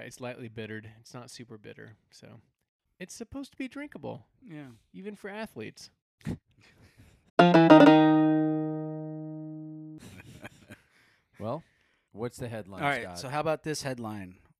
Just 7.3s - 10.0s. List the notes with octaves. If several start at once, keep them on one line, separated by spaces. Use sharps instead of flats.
F3 F4
E3 E4
D#3 D#4
D4
D#3 D#4